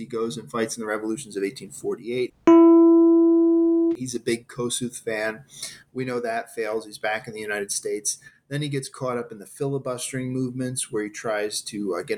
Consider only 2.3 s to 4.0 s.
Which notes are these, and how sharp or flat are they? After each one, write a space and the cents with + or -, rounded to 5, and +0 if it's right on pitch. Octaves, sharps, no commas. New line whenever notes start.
E4 +20